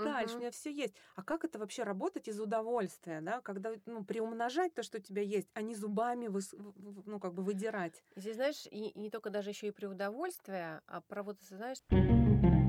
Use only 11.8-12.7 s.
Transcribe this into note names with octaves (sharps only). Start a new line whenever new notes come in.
C2 F#2 F#3
C2 A#2 A#3
C2 G#2 G#3
C2 F3
D#3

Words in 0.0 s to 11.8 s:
дальше? У меня все есть. А как это вообще работать из удовольствия, да? Когда ну, приумножать то, что у тебя есть, а не зубами вы, ну, как бы выдирать. Здесь, знаешь, и, и не только даже еще и при удовольствии, а про вот, знаешь,